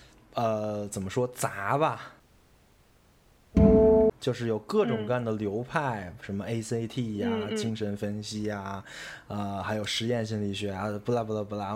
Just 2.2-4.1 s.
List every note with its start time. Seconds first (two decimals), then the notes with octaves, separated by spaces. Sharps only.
3.57 A3 B3